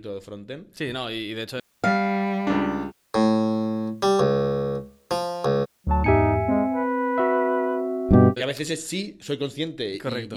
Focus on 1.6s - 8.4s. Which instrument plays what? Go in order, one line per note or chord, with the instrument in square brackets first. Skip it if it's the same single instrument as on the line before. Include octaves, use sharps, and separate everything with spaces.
[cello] G3 [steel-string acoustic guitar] F5
[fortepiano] C#2 D4
[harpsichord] A2
G3
C#2
F3
C#2
[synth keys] D2 A5 [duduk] F#3
[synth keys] E2 G#2 G4 [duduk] D#4 [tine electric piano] E5 G#5 C#7
[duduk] G#3 [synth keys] C4
[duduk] B4
[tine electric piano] F#4 E5
[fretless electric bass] G2 B2 [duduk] G4